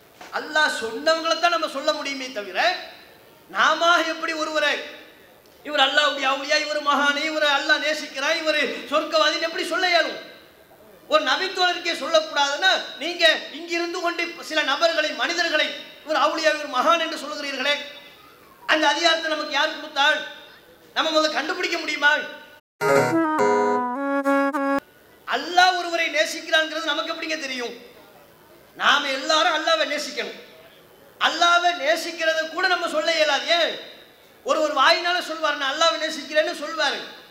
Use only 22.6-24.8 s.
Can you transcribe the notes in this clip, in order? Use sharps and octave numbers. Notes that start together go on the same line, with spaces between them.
D#3 G#4
C#3
B2 D#3
E4
D#4
G#2 B3
C#4
C#4
D#4
C#4